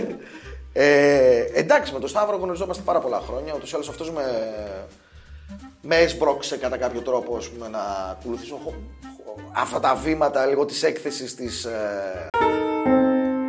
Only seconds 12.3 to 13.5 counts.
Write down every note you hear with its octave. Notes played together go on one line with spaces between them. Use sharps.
A#4
D#4 A4
C4